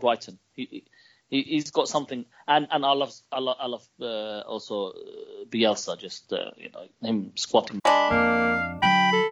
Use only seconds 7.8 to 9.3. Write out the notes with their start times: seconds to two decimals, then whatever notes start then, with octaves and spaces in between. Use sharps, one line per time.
7.85 G#3 D4 B5
8.11 F2 A#3 F5
8.82 D3 F#3 G5 B5
9.12 A4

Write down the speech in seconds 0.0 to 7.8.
Brighton. He, he he's got something, and, and I love I love, I love uh, also uh, Bielsa. Just uh, you know him squatting